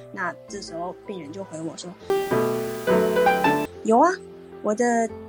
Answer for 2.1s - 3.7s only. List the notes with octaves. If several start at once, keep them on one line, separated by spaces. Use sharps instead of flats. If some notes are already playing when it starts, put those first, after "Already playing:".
Already playing: G4
B2 A3
F#2 F#3 A3 B4
B4
G5
D3 A3 A5